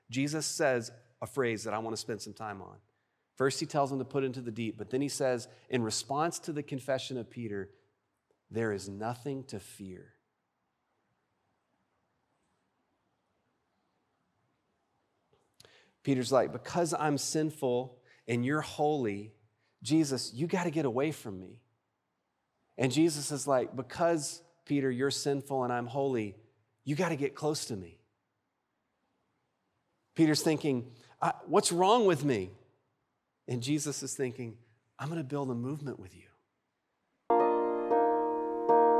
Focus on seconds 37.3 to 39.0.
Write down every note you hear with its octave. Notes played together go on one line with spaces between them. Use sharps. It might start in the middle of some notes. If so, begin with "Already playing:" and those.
Already playing: A#3 D4 F4 F5
D#5
A#3 D#4
A#3 D#4